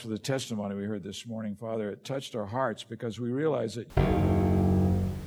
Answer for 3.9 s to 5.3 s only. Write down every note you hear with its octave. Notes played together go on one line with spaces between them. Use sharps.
F#1 D#2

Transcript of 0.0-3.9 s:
for the testimony we heard this morning, Father. It touched our hearts because we realize that